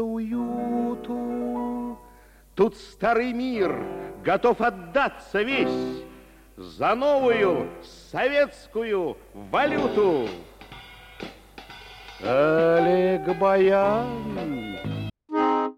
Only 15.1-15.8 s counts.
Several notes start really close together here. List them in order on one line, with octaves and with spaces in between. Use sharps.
D#4 G#4 C4